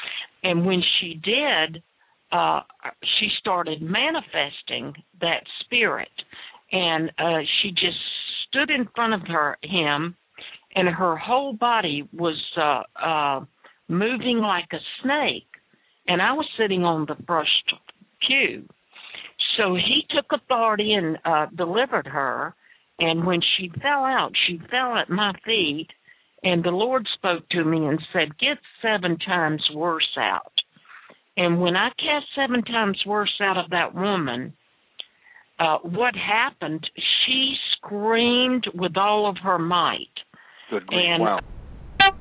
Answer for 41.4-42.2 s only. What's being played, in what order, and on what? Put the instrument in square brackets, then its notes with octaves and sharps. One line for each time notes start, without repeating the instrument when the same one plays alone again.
[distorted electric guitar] G4